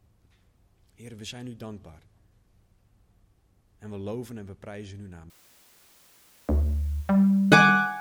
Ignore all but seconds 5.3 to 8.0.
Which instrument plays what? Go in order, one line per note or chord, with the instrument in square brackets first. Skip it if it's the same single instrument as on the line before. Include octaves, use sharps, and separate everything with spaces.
[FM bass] D2
G3
[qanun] F#5 G#5 D6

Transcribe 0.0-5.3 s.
Heere, we zijn u dankbaar. En we loven en we prijzen uw naam.